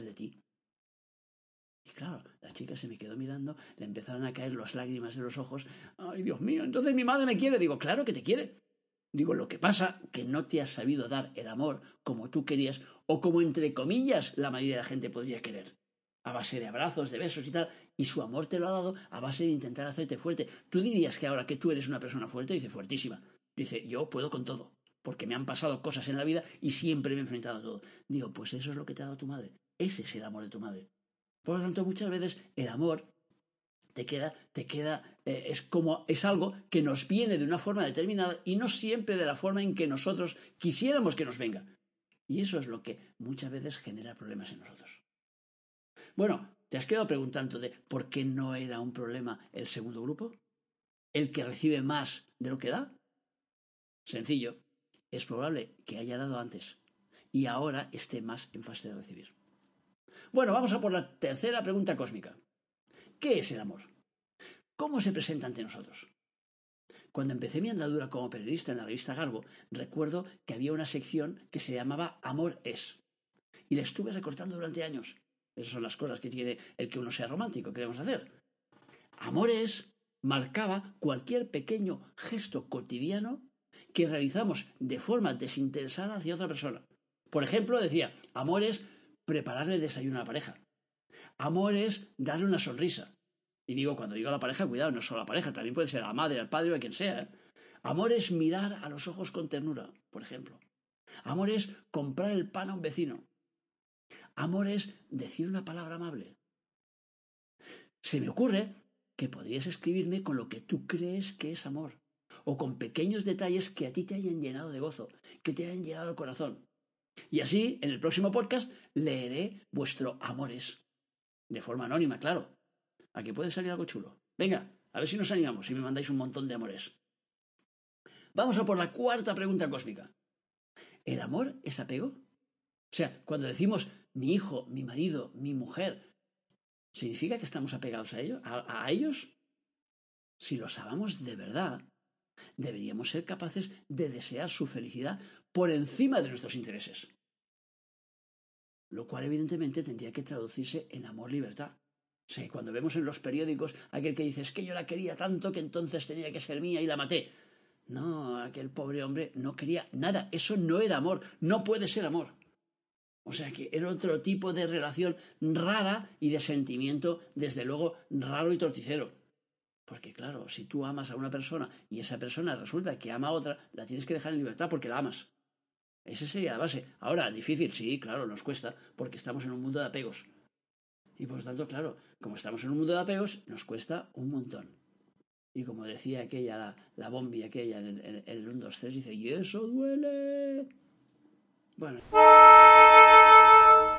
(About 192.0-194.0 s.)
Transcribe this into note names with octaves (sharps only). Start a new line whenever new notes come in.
D#4 A4